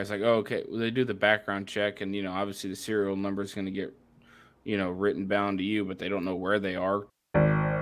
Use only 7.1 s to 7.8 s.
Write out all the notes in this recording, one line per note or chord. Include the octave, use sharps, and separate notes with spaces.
G#1 D5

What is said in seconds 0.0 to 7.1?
It's like, oh, okay, well, they do the background check, and you know, obviously the serial number is gonna get, you know, written bound to you, but they don't know where they are.